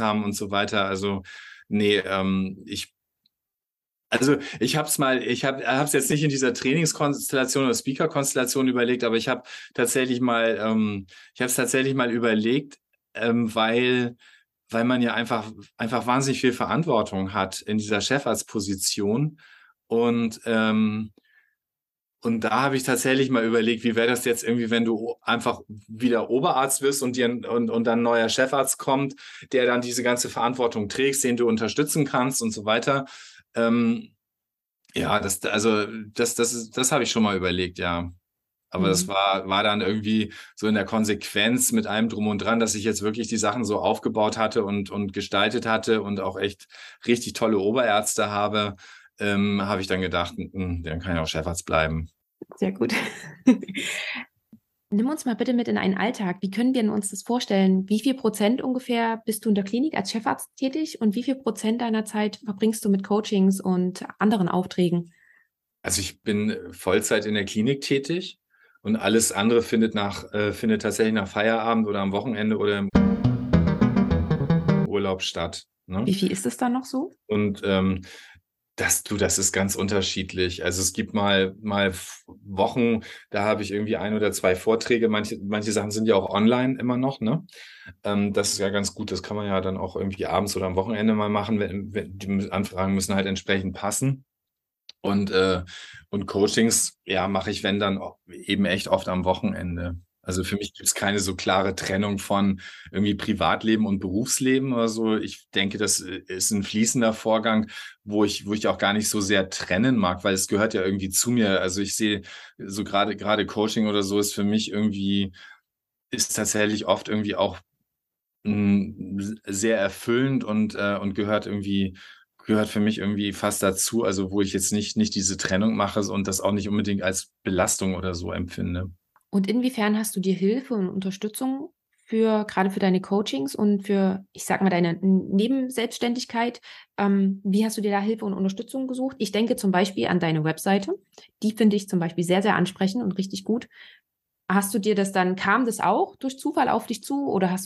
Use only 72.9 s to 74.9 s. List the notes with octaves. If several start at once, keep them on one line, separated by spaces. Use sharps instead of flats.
E2 G3 A#3
B2
E2 E3 G#3
D#3 G3
B2 G#3 B3
G3 A#3
E2 E3
D#3
C#3
E3
D#3 G3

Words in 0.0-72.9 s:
haben und so weiter. Also nee, ähm, ich also ich habe es mal, ich habe es jetzt nicht in dieser Trainingskonstellation oder Speaker-Konstellation überlegt, aber ich habe tatsächlich mal, ähm, ich habe es tatsächlich mal überlegt, ähm, weil weil man ja einfach einfach wahnsinnig viel Verantwortung hat in dieser Chefarztposition und ähm, und da habe ich tatsächlich mal überlegt, wie wäre das jetzt irgendwie, wenn du einfach wieder Oberarzt wirst und dir und, und dann ein neuer Chefarzt kommt, der dann diese ganze Verantwortung trägt, den du unterstützen kannst und so weiter. Ähm, ja, das, also das, das, das habe ich schon mal überlegt, ja. Aber mhm. das war, war dann irgendwie so in der Konsequenz mit allem drum und dran, dass ich jetzt wirklich die Sachen so aufgebaut hatte und, und gestaltet hatte und auch echt richtig tolle Oberärzte habe, ähm, habe ich dann gedacht, mh, dann kann ich auch Chefarzt bleiben. Sehr gut. Nimm uns mal bitte mit in einen Alltag. Wie können wir uns das vorstellen? Wie viel Prozent ungefähr bist du in der Klinik als Chefarzt tätig und wie viel Prozent deiner Zeit verbringst du mit Coachings und anderen Aufträgen? Also ich bin Vollzeit in der Klinik tätig und alles andere findet nach äh, findet tatsächlich nach Feierabend oder am Wochenende oder im